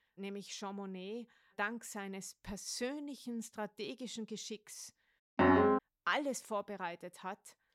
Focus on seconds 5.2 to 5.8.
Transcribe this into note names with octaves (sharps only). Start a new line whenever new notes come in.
F#2 F#3 C4
C#4
G#3 C4